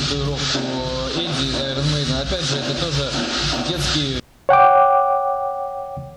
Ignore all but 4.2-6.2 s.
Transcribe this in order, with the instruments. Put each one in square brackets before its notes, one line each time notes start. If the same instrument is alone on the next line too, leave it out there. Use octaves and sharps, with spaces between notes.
[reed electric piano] C#5 F#5 G5 D6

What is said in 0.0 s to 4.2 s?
татуировку Эдди из Iron. Опять же, это тоже детские